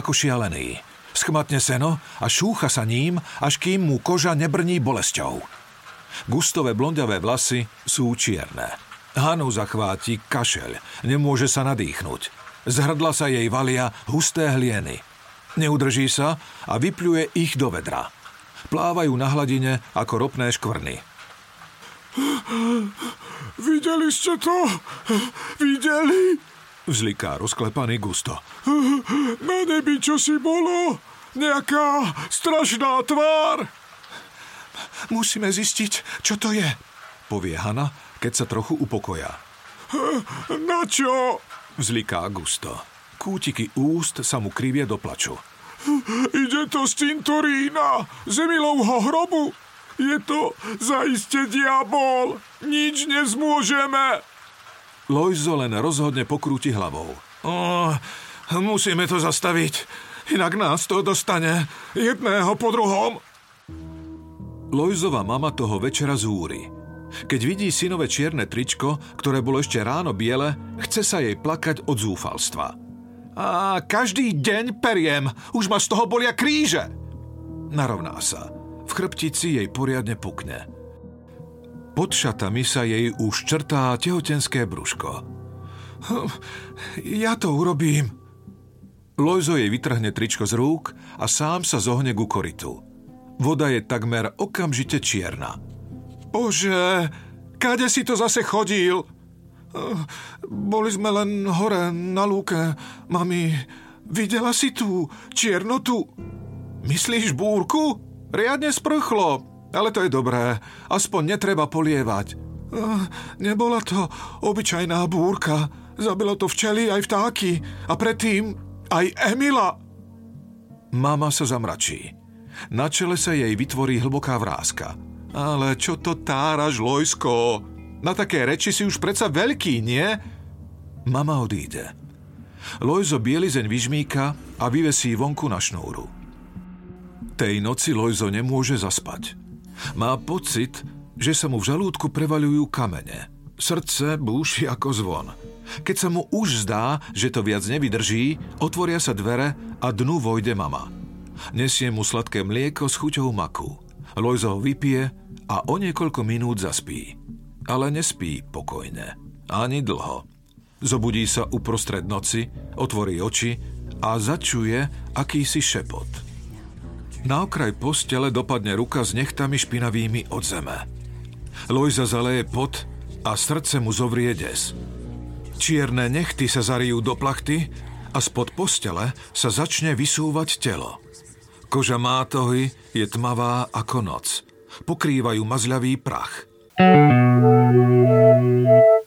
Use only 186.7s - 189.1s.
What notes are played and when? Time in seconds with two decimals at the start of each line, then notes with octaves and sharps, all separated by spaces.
186.79 F#3 A4 F#5
186.94 D3
187.10 B2 F#4
187.41 A4 F#5
187.72 F#4
188.03 A4 E5
188.34 F#4
188.65 A4 E5